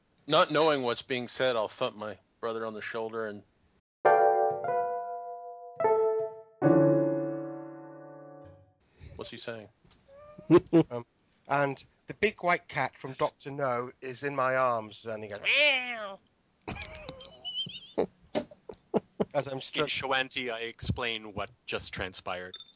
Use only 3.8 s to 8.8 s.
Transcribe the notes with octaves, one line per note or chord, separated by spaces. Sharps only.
F#4 A4 B4 D5 F5 G5
B4 F5
A4 E5
D3 E3 F3 C#4 D4 F#4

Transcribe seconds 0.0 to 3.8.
not knowing what's being said, I'll thump my brother on the shoulder and